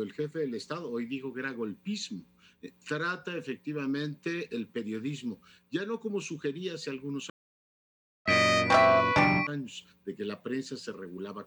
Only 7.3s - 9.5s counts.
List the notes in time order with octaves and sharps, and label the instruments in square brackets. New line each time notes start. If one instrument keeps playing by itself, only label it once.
[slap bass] F#2 A#2 [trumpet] D#5 [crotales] B6 D7
[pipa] C4 G4 E5 [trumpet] B4 [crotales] C#6 B6
[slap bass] F#1 E2 B2 [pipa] D4 G4 [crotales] D7